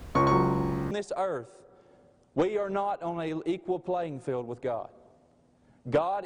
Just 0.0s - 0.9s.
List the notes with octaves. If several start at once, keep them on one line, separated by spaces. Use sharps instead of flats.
C#2 C#6
C#6
F#3